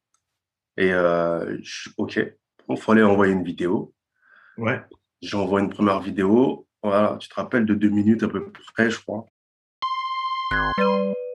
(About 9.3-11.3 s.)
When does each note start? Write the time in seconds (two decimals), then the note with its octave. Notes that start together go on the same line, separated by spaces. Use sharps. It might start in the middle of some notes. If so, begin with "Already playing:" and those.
9.82 C6
10.51 G#1 F#6 G#6
10.78 G3 B4 D5 D#7